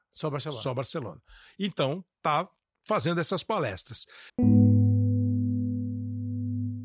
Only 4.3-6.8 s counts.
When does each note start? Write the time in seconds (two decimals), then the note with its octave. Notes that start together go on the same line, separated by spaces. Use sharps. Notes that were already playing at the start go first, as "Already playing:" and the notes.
4.39 G#2 B3